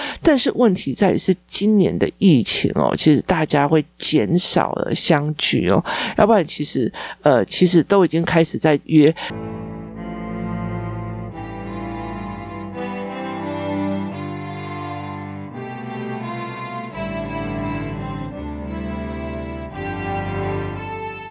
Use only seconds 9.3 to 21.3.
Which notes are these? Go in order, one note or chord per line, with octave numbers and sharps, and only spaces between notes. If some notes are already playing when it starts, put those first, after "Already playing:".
Already playing: A1 G2 E3 A3
A1 A2 F3
A1 G2 E3 G3 G4
F4
G2 E3 G3 B3
C4
D4
G2 D3 G3 F4
C2 B2 A3 G4
G4
F4
A1 G2 D3 G3 E4
E4
E4
C4
D2 C3 G3 D4
E4
G1 F2 D3 G3 G4
G4
A4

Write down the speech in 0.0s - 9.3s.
但是问题在于是今年的疫情哦，其实大家会减少了相聚哦。要不然，其实呃，其实都已经开始在约